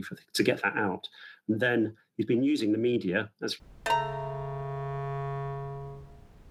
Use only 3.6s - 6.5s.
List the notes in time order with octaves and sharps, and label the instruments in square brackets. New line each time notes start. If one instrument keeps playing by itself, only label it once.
[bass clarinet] C#3 [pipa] A3 A#5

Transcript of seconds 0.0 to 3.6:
for to get that out. And then he's been using the media as